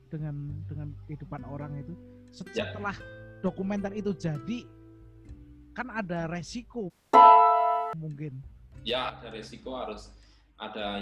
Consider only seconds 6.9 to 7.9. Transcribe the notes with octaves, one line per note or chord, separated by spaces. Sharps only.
A4 E5 F5 B5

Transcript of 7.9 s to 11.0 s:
mungkin ya ada resiko harus ada